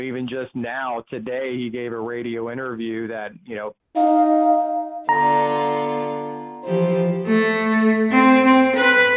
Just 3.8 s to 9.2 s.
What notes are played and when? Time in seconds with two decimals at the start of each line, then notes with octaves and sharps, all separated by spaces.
3.96 D#4 F5
5.09 D3 B3 F4 A#5
6.64 E3 F3 G4 C5
7.27 A3
8.11 C4
8.44 C4
8.75 B4